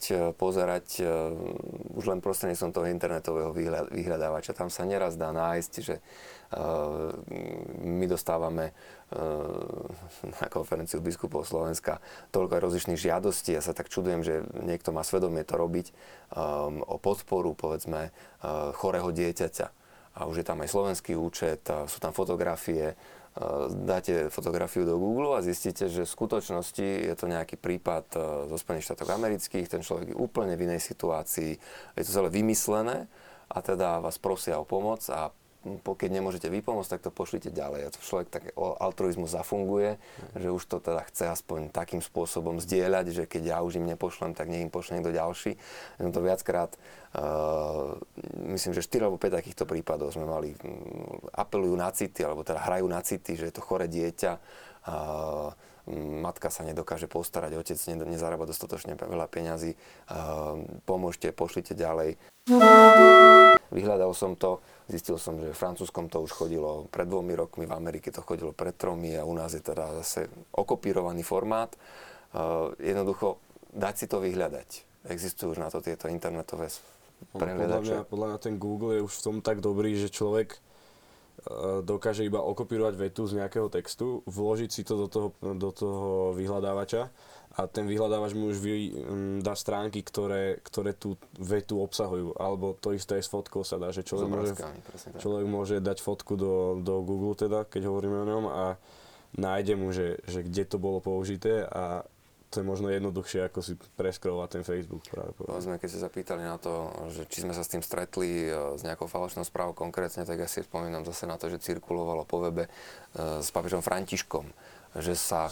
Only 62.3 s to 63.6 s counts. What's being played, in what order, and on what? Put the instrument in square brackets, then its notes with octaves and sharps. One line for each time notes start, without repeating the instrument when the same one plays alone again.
[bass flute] B3
[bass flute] A3 [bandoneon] E5
[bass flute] F#4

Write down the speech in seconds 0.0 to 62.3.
e, pozerať e, už len prostredníctvom toho internetového vyhľadávača. Tam sa neraz dá nájsť, že e, my dostávame na konferenciu biskupov Slovenska toľko rozličných žiadostí. Ja sa tak čudujem, že niekto má svedomie to robiť o podporu, povedzme, chorého dieťaťa. A už je tam aj slovenský účet, sú tam fotografie, dáte fotografiu do Google a zistíte, že v skutočnosti je to nejaký prípad e, zo Spojených štátov amerických, ten človek je úplne v inej situácii, je to celé vymyslené a teda vás prosia o pomoc a keď nemôžete vypomôcť, tak to pošlite ďalej. A človek tak altruizmus zafunguje, že už to teda chce aspoň takým spôsobom zdieľať, že keď ja už im nepošlem, tak nech im pošle niekto ďalší. Ja to viackrát, uh, myslím, že 4 alebo 5 takýchto prípadov sme mali, apelujú na city, alebo teda hrajú na city, že je to chore dieťa, uh, matka sa nedokáže postarať, otec nezarába dostatočne veľa peňazí, pomôžte, pošlite ďalej.